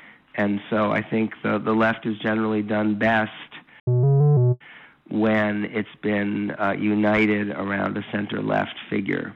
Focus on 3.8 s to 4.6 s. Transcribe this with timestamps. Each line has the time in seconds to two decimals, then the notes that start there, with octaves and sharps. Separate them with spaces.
3.87 B2
4.03 C#3
4.20 D3
4.37 B2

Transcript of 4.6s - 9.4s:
when it's been uh, united around a center left figure.